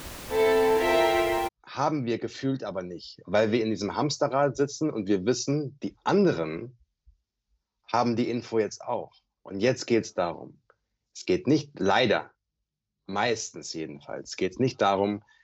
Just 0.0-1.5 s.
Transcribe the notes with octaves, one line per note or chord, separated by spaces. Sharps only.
C4 E4 A4
F4 A#4 E5 G5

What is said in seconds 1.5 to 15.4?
haben wir gefühlt aber nicht, weil wir in diesem Hamsterrad sitzen und wir wissen, die anderen haben die Info jetzt auch. Und jetzt geht es darum. Es geht nicht, leider, meistens jedenfalls, geht es nicht darum,